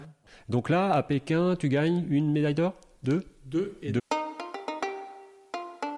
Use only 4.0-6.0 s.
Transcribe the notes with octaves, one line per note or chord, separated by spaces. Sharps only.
D#4
F4
G4
D#4
G4
F4
D4